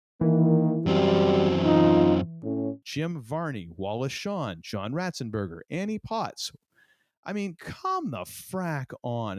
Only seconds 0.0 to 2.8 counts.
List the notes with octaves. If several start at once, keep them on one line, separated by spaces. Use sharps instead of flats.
D#3 E3 A#3
F#2 G3 C4 F#4
D#4 F4
A2 C#4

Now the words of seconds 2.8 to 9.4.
Jim Varney, Wallace Shawn, John Ratzenberger, Annie Potts. I mean, come the frack on.